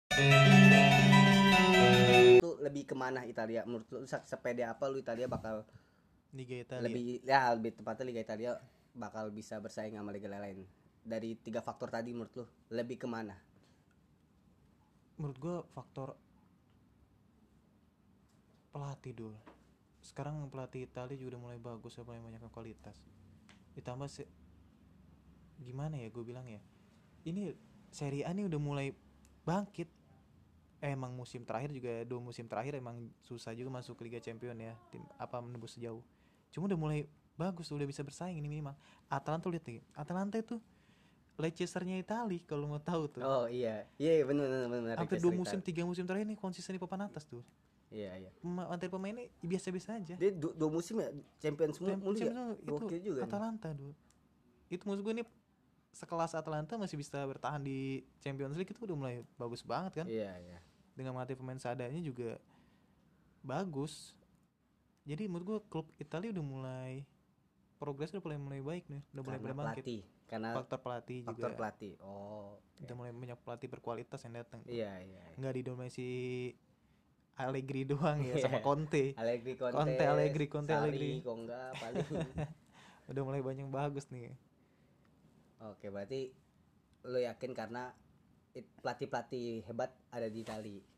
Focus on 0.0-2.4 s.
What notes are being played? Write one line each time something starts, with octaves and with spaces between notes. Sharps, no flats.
D5 F#5
C#3
E5 G5
G3
F#5 A5
A5
C#3 E5 G5
F#5 A5
G3
G5 B5
G3
G5 B5
B5
F#3 F#5 A5
E5 G5
B2
F#5 A5
B2
F#5 A5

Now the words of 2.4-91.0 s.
lu lebih ke mana Italia? Menurut lu se- sepede apa lu Italia bakal Liga Italia. lebih ya lebih tepatnya Liga Italia bakal bisa bersaing sama liga lain? Dari tiga faktor tadi menurut lu lebih ke mana Menurut gua faktor pelatih dulu. Sekarang pelatih Italia juga udah mulai bagus, udah mulai banyak kualitas. Ditambah se gimana ya gue bilang ya. Ini Serie A ini udah mulai bangkit. Emang musim terakhir juga dua musim terakhir emang susah juga masuk Liga Champion ya. Tim apa menembus sejauh. Cuma udah mulai bagus udah bisa bersaing ini minimal. Atalanta lihat nih. Atalanta itu Leicesternya Itali kalau mau tahu tuh. oh iya iya benar benar benar Hampir dua musim tiga musim terakhir nih konsisten di papan atas tuh. iya iya Pema- Materi pemainnya biasa-biasa aja. dia du- dua musim ya champion semua mulu ya Champions itu juga. Atalanta dulu. Itu maksud gue nih sekelas Atalanta masih bisa bertahan di Champions League itu udah mulai bagus banget kan. iya iya Dengan materi pemain seadanya juga bagus. Jadi menurut gue klub Italia udah mulai progres udah mulai mulai baik nih, udah mulai karena pada bangkit. pelatih karena Faktor pelatih faktor juga. pelatih oh Udah mulai banyak pelatih berkualitas yang datang. iya iya iya. nggak didominasi Allegri doang ya sama Iya. Conte. Allegri Conte, Conte, Allegri, Conte, Sarri, Allegri. kok enggak paling Udah mulai banyak bagus nih. oke berarti lu yakin karena it- pelatih-pelatih hebat ada di Itali